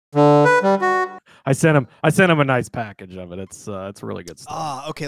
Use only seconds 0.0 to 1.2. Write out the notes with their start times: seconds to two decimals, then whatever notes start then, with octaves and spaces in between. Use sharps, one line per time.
0.15 D3
0.45 B4
0.63 G3
0.82 F#4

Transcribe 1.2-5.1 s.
I sent him. I sent him a nice package of it. It's uh, it's really good stuff. Ah, okay.